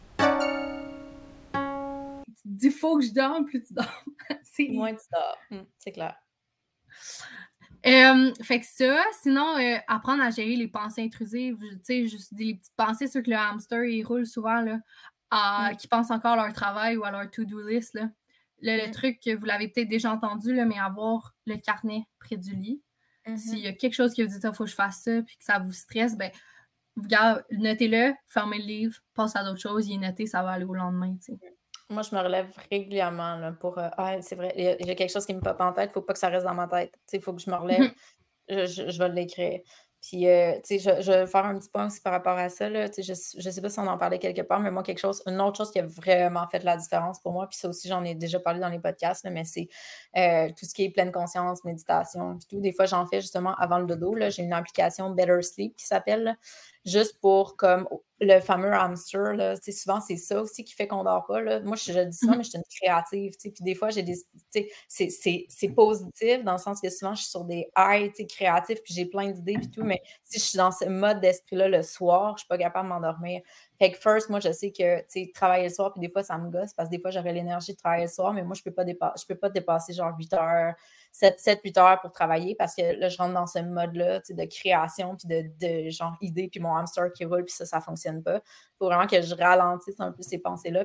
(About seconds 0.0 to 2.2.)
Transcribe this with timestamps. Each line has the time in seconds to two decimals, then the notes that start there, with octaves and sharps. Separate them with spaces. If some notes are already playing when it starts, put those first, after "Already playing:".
0.19 C#4 D#4 D5 F#5 A5
0.40 F6 C#7
1.54 C#4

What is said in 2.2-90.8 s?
tu dis, faut que je dorme, plus tu dors. Moins tu dors. Hum, c'est clair. Euh, fait que ça, sinon, euh, apprendre à gérer les pensées intrusives, tu sais, juste des petites pensées sur que le hamster, il roule souvent, là, à, mm. qui pensent encore à leur travail ou à leur to-do list, là. Le, mm. truc que vous l'avez peut-être déjà entendu, là, mais avoir le carnet près du lit. Mm-hmm. S'il y a quelque chose qui vous dit, il faut que je fasse ça, puis que ça vous stresse, ben, notez-le, fermez le livre, passe à d'autres choses, il est noté, ça va aller au lendemain. Moi, je me relève régulièrement là, pour. Euh, ah, c'est vrai, il y, a, quelque chose qui me pop en tête, il ne faut pas que ça reste dans ma tête. Il faut que je me relève, je, je, vais l'écrire. Puis, euh, tu sais, je, je, vais faire un petit point aussi par rapport à ça. Là. Je ne sais pas si on en parlait quelque part, mais moi, quelque chose, une autre chose qui a vraiment fait la différence pour moi, puis ça aussi, j'en ai déjà parlé dans les podcasts, mais c'est euh, tout ce qui est pleine conscience, méditation, puis tout. Des fois, j'en fais justement avant le dodo. J'ai une application Better Sleep qui s'appelle juste pour comme le fameux hamster, là, souvent c'est ça aussi qui fait qu'on dort pas. Là. Moi, je, je dis ça, mm-hmm. mais je suis une créative. Puis des fois, j'ai des. C'est positif dans le sens que souvent je suis sur des highs créatifs, puis j'ai plein d'idées puis tout, mais si je suis dans ce mode d'esprit-là le soir, je suis pas capable de m'endormir. Fait que first, moi, je sais que travailler le soir, puis des fois, ça me gosse parce que des fois, j'aurais l'énergie de travailler le soir, mais moi, je peux pas je peux pas dépasser genre 8 heures, 7-8 heures pour travailler parce que là, je rentre dans ce mode-là de création, puis de, de, genre idée, puis mon hamster qui roule, puis ça, ça fonctionne pas. Il faut vraiment que je ralentisse un peu ces pensées-là.